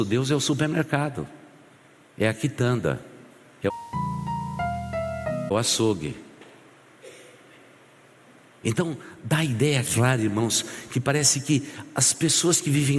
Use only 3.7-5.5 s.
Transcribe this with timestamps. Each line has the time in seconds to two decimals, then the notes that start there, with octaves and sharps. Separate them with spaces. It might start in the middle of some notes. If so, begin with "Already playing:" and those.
Already playing: A#5
3.93 E2 C#3 E3 G3 B5
4.27 A#5
4.59 E2 B2 G3 F5
4.93 E5
5.26 C3 E3 G3 B3 D#5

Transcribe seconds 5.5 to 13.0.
o açougue. Então, dá a ideia clara, irmãos, que parece que as pessoas que vivem